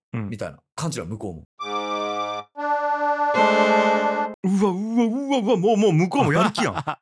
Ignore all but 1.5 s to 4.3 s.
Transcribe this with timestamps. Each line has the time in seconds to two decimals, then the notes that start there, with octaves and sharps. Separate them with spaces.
1.60 G#2 D6
2.58 D4
3.34 G#3 A3 C5